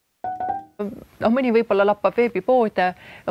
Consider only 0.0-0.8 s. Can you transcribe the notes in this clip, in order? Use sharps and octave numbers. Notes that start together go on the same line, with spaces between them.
F#5
F#5
G5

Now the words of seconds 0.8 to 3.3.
noh, mõni võib-olla lappab veebipoode